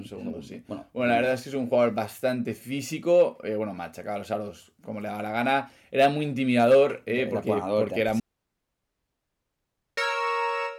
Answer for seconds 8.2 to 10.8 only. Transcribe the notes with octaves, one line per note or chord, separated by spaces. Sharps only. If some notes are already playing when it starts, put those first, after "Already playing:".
A#4 C#5 E6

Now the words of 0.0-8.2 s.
segundo, sí. Bueno, Bueno, la verdad es que es un jugador bastante físico, eh, bueno, machacaba los aros como le daba la gana, era muy intimidador, eh, Era porque, era sí.